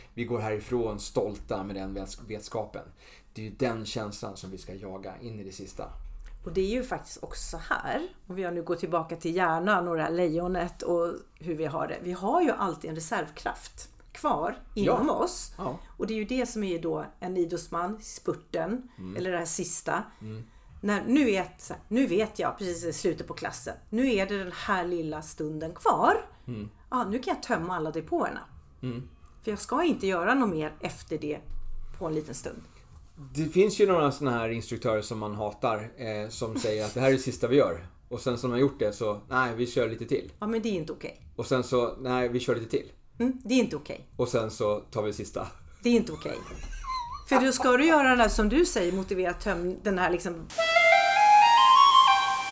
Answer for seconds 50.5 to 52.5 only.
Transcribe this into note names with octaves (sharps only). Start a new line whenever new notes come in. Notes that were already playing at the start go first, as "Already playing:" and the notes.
E5
F5
G5
G#5
A#5
C6
C#6
C6
G5